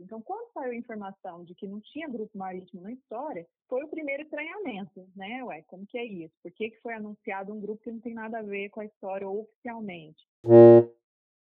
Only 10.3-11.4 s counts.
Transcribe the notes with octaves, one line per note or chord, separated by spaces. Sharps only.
A#2